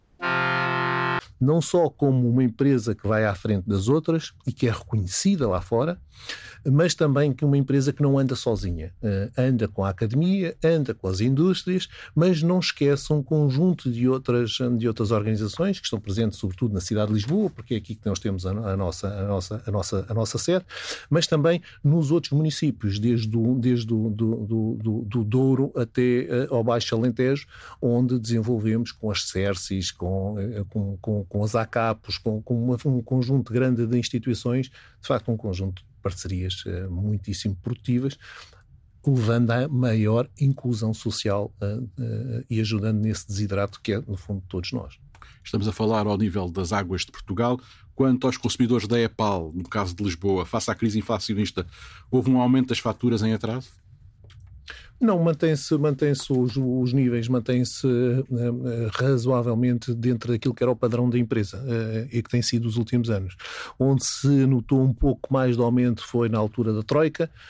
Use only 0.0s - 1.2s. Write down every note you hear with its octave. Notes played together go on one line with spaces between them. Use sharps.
C3 F3 F4